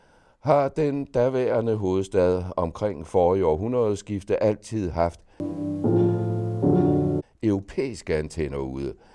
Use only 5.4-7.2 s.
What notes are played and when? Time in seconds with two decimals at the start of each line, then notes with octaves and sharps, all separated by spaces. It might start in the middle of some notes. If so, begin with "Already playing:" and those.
Already playing: G2 E3
5.84 A2 F3
6.62 F2 D3 F#3